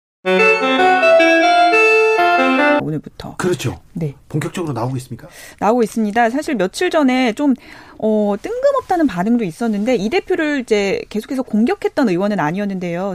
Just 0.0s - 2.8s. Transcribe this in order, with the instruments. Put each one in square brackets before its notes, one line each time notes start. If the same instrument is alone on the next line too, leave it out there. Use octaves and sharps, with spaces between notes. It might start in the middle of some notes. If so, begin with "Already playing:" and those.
[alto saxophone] F#3
A4
C4
F#4
E5
E4
F5
A4
F4
C4
D4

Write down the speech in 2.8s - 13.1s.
오늘부터. 그렇죠. 네. 본격적으로 나오고 있습니까? 나오고 있습니다. 사실 며칠 전에 좀 어, 뜬금없다는 반응도 있었는데 이 대표를 이제 계속해서 공격했던 의원은 아니었는데요.